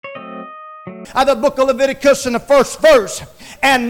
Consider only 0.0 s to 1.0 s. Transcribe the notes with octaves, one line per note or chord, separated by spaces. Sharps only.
C#5
F#3 A3 C4 D#5
F#3 A3